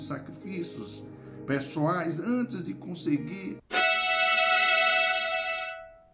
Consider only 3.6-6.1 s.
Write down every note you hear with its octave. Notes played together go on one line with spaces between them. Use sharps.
E5 F#5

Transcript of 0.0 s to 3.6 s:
sacrifícios pessoais antes de conseguir